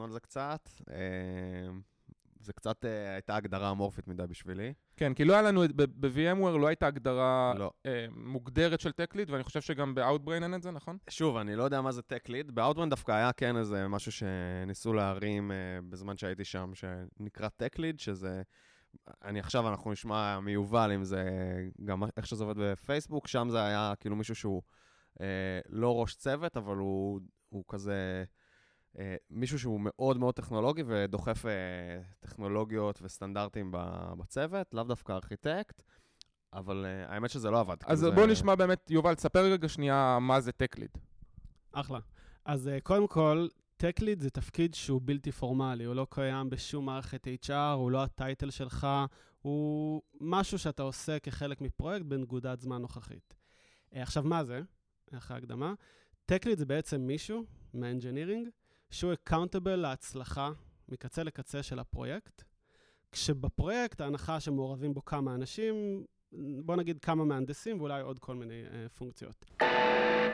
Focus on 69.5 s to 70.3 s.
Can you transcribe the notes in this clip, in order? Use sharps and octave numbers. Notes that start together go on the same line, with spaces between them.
A3 B4 D#5 A5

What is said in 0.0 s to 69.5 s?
על זה קצת. אה, זה קצת אה, הייתה הגדרה אמורפית מדי בשבילי. כן, כי לא היה לנו, ב-VMware לא הייתה הגדרה לא. אה, מוגדרת של טק-ליד, ואני חושב שגם ב-Outbrain אין את זה, נכון? שוב, אני לא יודע מה זה tech lead. ב-Outbrain דווקא היה כן איזה משהו שניסו להרים אה, בזמן שהייתי שם, שנקרא tech lead, שזה... אני עכשיו, אנחנו נשמע מיובל אם זה גם איך שזה עובד בפייסבוק, שם זה היה כאילו מישהו שהוא אה, לא ראש צוות, אבל הוא, הוא כזה... אה, מישהו שהוא מאוד מאוד טכנולוגי ודוחף אה, טכנולוגיות וסטנדרטים בצוות, לאו דווקא ארכיטקט, אבל אה, האמת שזה לא עבד. אז כאילו בואו זה- נשמע באמת, יובל, תספר רגע שנייה מה זה טק-ליד. אחלה. אז uh, קודם כל, Tech Lead זה תפקיד שהוא בלתי פורמלי, הוא לא קיים בשום מערכת HR, הוא לא הטייטל שלך, הוא משהו שאתה עושה כחלק מפרויקט בנקודת זמן נוכחית. Uh, עכשיו, מה זה? אחרי ההקדמה. Tech Lead זה בעצם מישהו מה-engineering, שהוא accountable להצלחה מקצה לקצה של הפרויקט, כשבפרויקט ההנחה שמעורבים בו כמה אנשים, בוא נגיד כמה מהנדסים ואולי עוד כל מיני uh, פונקציות.